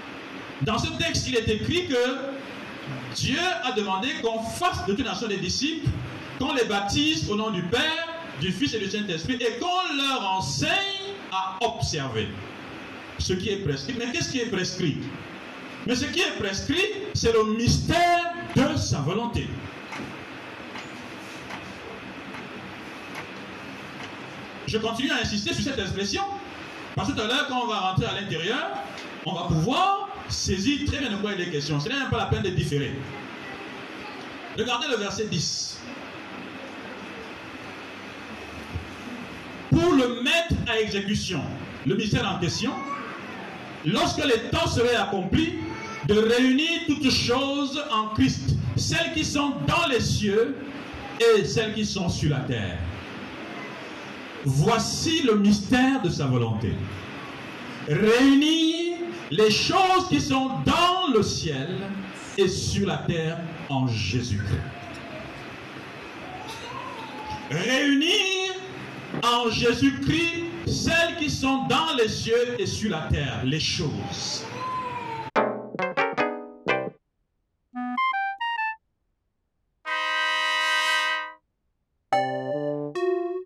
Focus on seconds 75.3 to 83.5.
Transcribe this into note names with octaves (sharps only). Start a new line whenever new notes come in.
B2 G#3 A3 C4 D4
F#3 C5
C#4 G4 A4 A#4
B3 D4 D#4 G#4
C2 B4 C5 D5 G5
B3
C6
G5
A#5
A5
D#4 C5 B5
C3 D5 G5
D3
F4 F#4